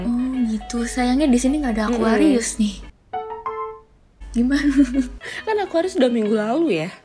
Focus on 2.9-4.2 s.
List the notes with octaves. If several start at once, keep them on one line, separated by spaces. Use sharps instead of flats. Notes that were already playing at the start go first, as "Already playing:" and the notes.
A4 F#5
A#5
A4 C6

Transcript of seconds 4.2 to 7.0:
Gimana? Kan aku harus udah minggu lalu ya